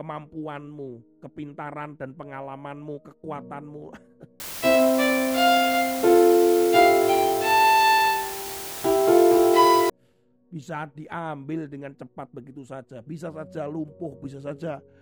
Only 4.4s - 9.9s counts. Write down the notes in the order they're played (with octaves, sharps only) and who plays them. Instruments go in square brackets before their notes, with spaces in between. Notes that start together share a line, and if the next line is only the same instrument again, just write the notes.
[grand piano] C4 E4 [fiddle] E5
[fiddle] D5
F5
[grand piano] F4 A4
[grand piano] E4 G4 [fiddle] F5
[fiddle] G5
A5
[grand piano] E4 G4
F4 A4
E4 G4
[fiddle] B5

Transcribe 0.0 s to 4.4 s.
kemampuanmu, kepintaran dan pengalamanmu, kekuatanmu